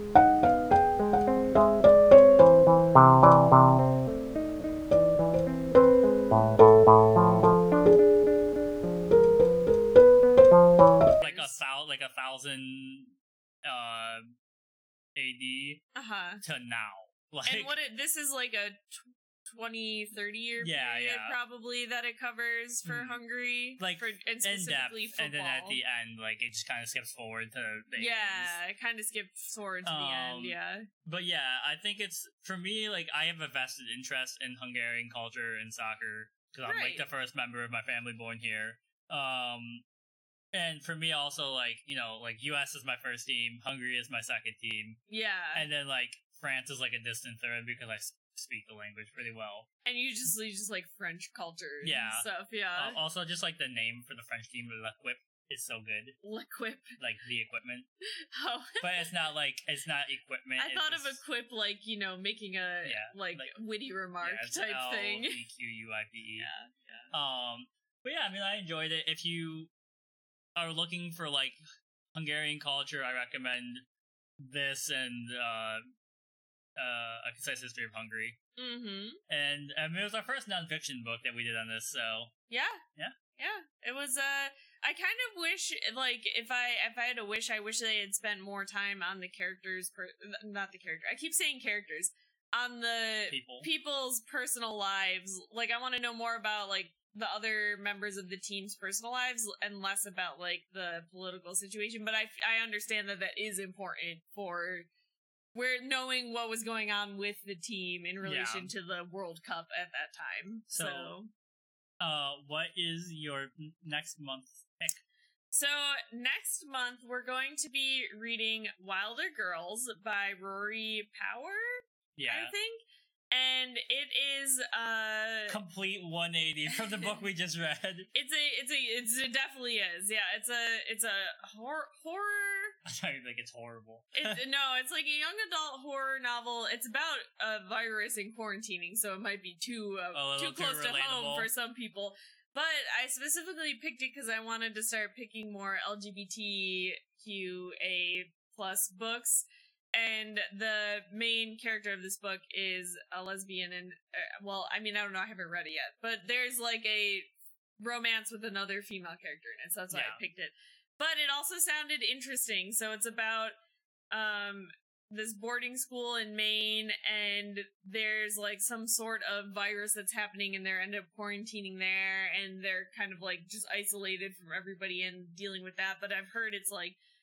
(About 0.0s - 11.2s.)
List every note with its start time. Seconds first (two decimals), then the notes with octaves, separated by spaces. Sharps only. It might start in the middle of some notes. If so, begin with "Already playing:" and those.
Already playing: G#3
0.15 D#4 F#5
0.43 B3 F5
0.71 G#4 G5
1.00 G#3
1.13 F#5
1.28 C4
1.55 G#3 E5
1.84 G#3 D5
2.11 C4 C#5
2.39 E3 C5
2.67 E3
2.95 C3
3.23 E3 D5
3.52 C3
3.79 C4
4.08 A3
4.36 D#4
4.64 D#4
4.91 E3 D5
5.19 E3
5.34 C5
5.47 C4
5.75 C4 B4
6.03 G#3
6.31 A2
6.59 A2 A4
6.87 A2
7.16 F3
7.43 F3 A4
7.72 D4
7.86 G#4
7.99 D4
8.27 D4
8.56 D4
8.83 F3
9.11 G#3 A#4
9.39 F3 B4
9.67 G#3 A#4
9.96 B3 B4
10.23 B3
10.37 C5
10.52 F3
10.79 E3 C#5
11.01 E5
11.07 D#5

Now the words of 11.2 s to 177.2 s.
like a thou like a thousand uh AD uh huh. to now. Like And what it this is like a 20, 30 year Yeah, period yeah. probably that it covers for Mhm. Hungary, Like, for, and in depth, specifically football. and then at the end, like it just kind of skips forward to the yeah, it kind of skips towards the Um, end. Yeah, But yeah, I think it's for me. Like I have a vested interest in Hungarian culture and soccer because I'm like the first member of my family born here. Um, and for me also, like you know, like U.S. is my first team, Hungary is my second team, yeah. And, then like France is like a distant third because I speak the language pretty well. And you just you just like French culture, and Yeah. stuff. Yeah, Uh, also, just like the name for the French team, L'Equipe, is so good. L'Equip. Like the equipment, Oh, but it's not like it's not equipment. I it's thought of just- Equip like you know making a Yeah, like, like- witty remark yeah, it's type thing. L-E-Q-U-I-P-E. Yeah, Um, but yeah, I mean, I enjoyed it. If you are looking for like Hungarian culture, I recommend this and uh, uh, a concise history of Hungary. Mm-hmm. And I mean, it was our first nonfiction book that we did on this, so Yeah. Yeah. Yeah. It was uh I kind of wish like if I if I had a wish I wish they had spent more time on the characters per not the character. I keep saying characters on the people. people's personal lives. Like I want to know more about like the other members of the team's personal lives and less about like the political situation, but I I understand that that is important for we're knowing what was going on with the team in relation to the World Cup at that time. So- so Uh, what is your next month pick? So next month we're going to be reading Wilder Girls by Rory Power, Yeah, I think. And it is uh complete 180 from the book we just read. it's a it's a it's it definitely is. Yeah, it's a it's a horror horror I don't think it's horrible. it's no, it's like a young adult horror novel. It's about a virus and quarantining, so it might be too uh, A too close to home for some people. But I specifically picked it because I wanted to start picking more LGBTQA plus books, and the main character of this book is a lesbian. And uh, well, I mean, I don't know, I haven't read it yet, but there's like a romance with another female character in it, so that's why Yeah. I picked it. But it also sounded interesting, so it's about um this boarding school in Maine and there's like some sort of virus that's happening and they're end up quarantining there and they're kind of like just isolated from everybody and dealing with that. But I've heard it's like